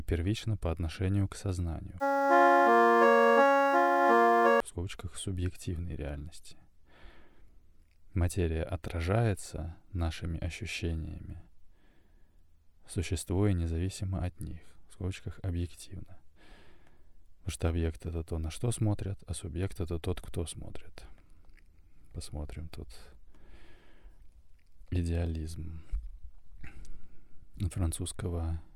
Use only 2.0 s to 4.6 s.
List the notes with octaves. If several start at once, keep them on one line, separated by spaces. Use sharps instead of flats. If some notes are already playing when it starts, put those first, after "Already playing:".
Already playing: C#4
F4
A#3
C#5
C#4
F4
A#3
C#5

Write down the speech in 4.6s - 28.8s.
в скобочках субъективной реальности. Материя отражается нашими ощущениями, существуя независимо от них, в скобочках объективно. Потому что объект— это то, на что смотрят, а субъект— это тот, кто смотрит. Посмотрим тут. Идеализм. Французского